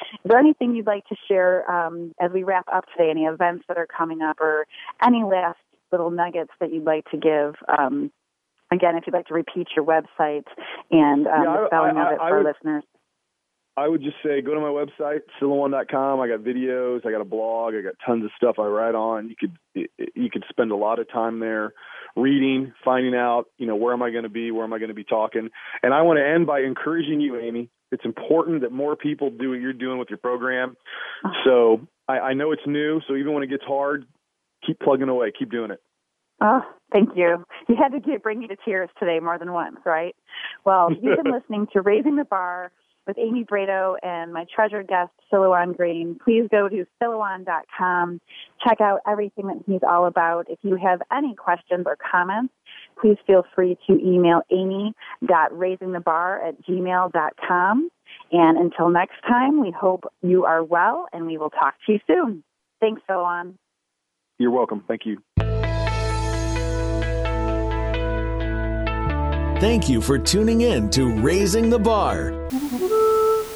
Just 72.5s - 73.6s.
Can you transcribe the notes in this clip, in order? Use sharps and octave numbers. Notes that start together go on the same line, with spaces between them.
C4
D4
B3
F#4
A4